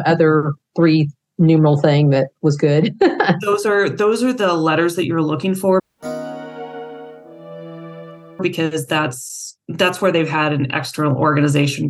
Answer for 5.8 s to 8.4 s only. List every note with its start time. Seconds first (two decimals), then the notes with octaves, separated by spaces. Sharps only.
6.03 D#3 B3 C#4 F4 A#4 F#5
7.25 E3 D5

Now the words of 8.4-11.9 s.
because that's that's where they've had an external organization